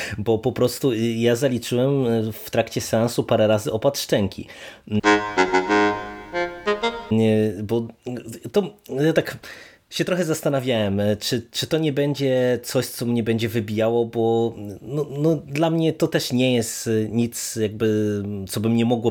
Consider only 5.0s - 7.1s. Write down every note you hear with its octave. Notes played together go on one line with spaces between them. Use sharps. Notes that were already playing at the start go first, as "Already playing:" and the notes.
G#2
F#2
F#2
G#2
F3
G#3
A#3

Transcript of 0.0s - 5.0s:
bo po prostu ja zaliczyłem w trakcie seansu parę razy opad szczęki,